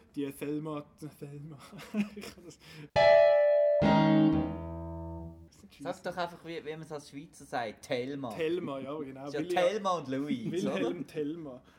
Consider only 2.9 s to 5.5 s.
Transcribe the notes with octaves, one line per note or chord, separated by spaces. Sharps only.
D5 E5 G#5
D#3 G#3 C#4 D#4
E2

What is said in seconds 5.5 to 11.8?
Sag doch einfach, wie, wie man es als Schweizer sagt, Thelma. Thelma, ja, genau. Ist ja Thelma und Louis. Wilhelm Thelma.